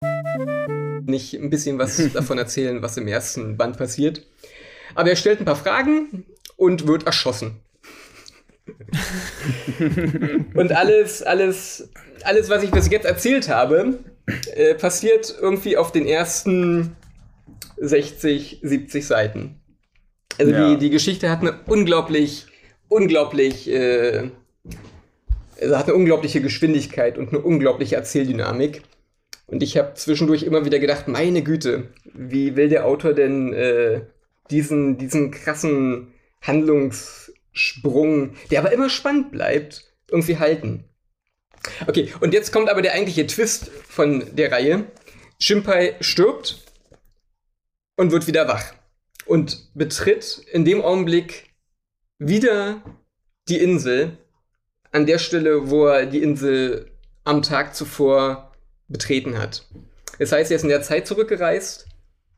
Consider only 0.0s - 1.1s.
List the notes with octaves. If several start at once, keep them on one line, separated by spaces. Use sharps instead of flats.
D3 E5
E5
C4 C5
D5
D3 A4